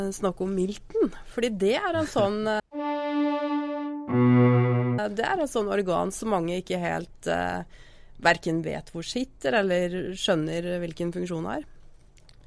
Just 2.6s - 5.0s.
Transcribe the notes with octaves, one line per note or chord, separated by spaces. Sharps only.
D4
B2